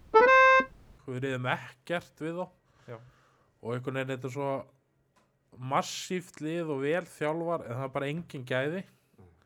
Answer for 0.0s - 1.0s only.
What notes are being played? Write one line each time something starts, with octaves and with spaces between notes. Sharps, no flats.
A4
B4
C5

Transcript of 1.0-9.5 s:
við reyðum ekkert við þá Já. og einhvern veginn þetta er svo massíft lið og vel þjálfar en það er bara engin gæði